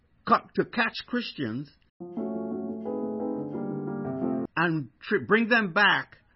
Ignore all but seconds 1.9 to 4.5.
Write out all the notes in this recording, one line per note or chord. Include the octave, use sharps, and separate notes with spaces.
F3
A3 C#4 F#4
F3
A3 C#4 F#4
A3
C4 D#4 G#4 B4
A3
C4 D#4 G#4 B4
D3
G3 A#3
D3
G3 A#3
C3
F3 A3 C4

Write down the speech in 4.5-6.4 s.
and bring them back